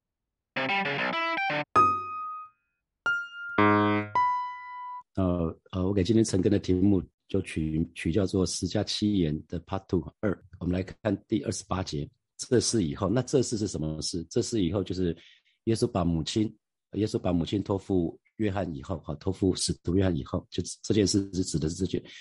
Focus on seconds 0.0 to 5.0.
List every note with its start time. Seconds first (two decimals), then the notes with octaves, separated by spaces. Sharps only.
0.57 C3
0.69 G3
0.85 C#3
0.98 B1
1.13 E4
1.38 G5
1.50 D3
1.76 D#6
3.06 F6
3.58 G#2
4.15 B5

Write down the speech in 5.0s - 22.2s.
呃呃，我给今天陈根的题目就取取叫做十加七言的 Part Two 二。我们来看第二十八节，这事以后，那这事是什么事？这事以后就是耶稣把母亲，耶稣把母亲托付约翰以后，哈，托付使徒约翰以后，就这件事是指的是这件，